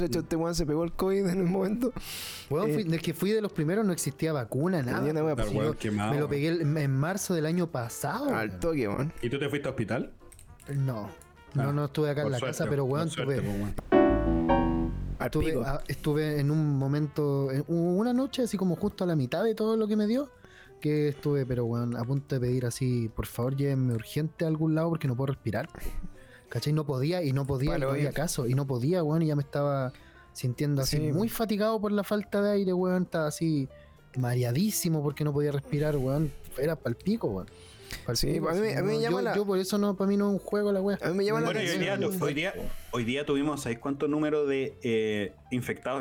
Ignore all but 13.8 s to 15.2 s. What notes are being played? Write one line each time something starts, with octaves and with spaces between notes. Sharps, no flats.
C#2 D4 E4 F#4
A1
E2
F#1 C#5 G5 A#5